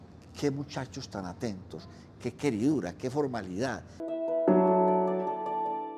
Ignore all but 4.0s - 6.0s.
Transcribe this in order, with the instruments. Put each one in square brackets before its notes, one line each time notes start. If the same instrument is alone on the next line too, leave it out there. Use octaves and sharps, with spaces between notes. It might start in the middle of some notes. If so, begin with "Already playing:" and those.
Already playing: [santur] E4 B4
E5
B4
[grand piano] F#3 [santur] D4
[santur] A4
D5
D5
A4
D5
D5